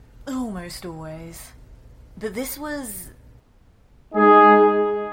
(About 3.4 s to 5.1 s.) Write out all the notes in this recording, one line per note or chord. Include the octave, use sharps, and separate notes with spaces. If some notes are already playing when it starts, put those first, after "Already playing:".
G#3 D#4 G#4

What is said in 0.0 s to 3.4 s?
almost always. But this was